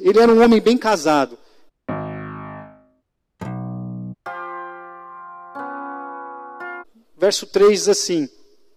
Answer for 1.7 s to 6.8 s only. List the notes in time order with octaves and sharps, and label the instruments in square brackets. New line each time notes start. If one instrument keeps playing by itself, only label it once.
[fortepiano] G#1
[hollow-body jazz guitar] B1 F2
[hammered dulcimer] F3 F4 G4
B3 C#4
F4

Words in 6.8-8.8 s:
Verso 3 diz assim: